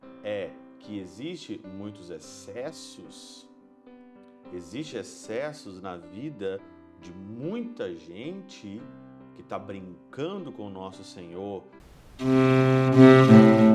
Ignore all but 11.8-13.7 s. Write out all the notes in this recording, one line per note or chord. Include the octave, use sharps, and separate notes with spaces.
C3
C3
A2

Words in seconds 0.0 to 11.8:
é que existe muitos excessos, existe excessos na vida de muita gente que está brincando com o nosso Senhor